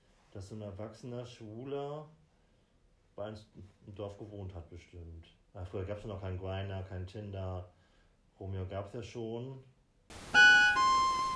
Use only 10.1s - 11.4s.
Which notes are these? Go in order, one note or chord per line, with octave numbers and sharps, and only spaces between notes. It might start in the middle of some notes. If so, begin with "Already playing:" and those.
G#5 F#6
C6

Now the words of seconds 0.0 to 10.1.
dass so ein erwachsener Schwuler bei uns im Dorf gewohnt hat, bestimmt. Ja, früher gab es noch keinen Grindr, keinen Tinder. Romeo gab es ja schon.